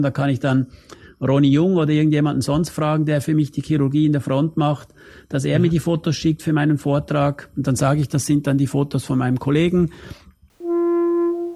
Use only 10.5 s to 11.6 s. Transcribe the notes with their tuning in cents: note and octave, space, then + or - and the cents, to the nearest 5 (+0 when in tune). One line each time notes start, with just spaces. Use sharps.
F4 -35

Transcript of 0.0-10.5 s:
Da kann ich dann Ronny Jung oder irgendjemanden sonst fragen, der für mich die Chirurgie in der Front macht, dass er mhm. mir die Fotos schickt für meinen Vortrag. Und dann sage ich, das sind dann die Fotos von meinem Kollegen.